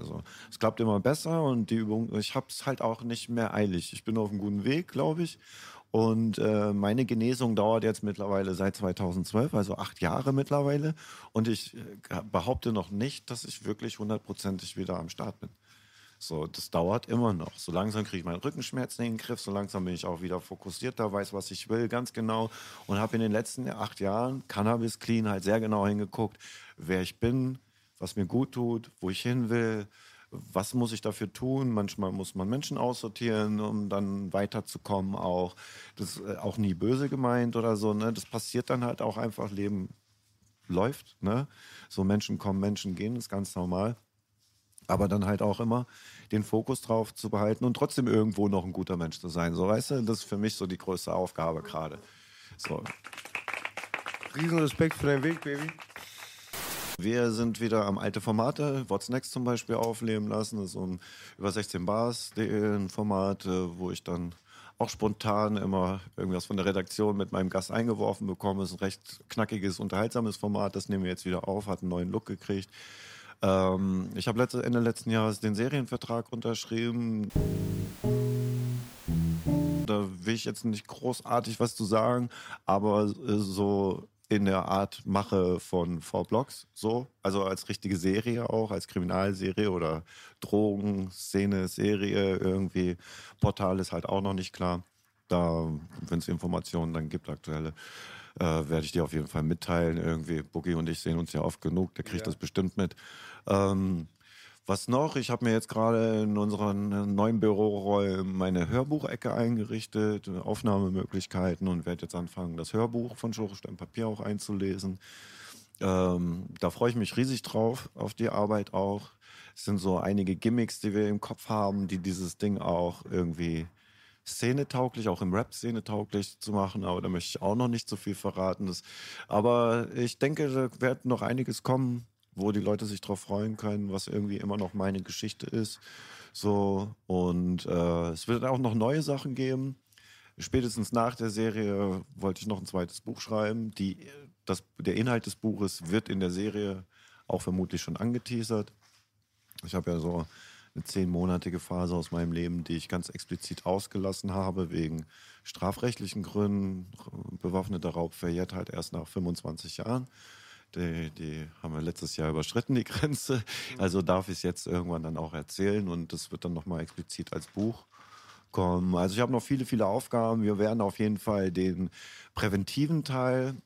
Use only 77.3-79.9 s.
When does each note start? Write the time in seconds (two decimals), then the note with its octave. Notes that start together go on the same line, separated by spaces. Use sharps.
77.35 G#1 F#2 D#3 G#3
78.04 B2 G#3
79.08 E2
79.46 E2 C#3 D4